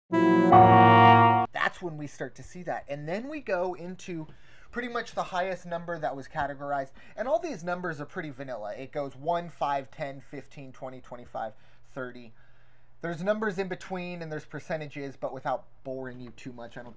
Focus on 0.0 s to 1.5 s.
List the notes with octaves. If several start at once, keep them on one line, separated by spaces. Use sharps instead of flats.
A#2 F3 F#3 E4
A2 A#3 F4 F#5 C#6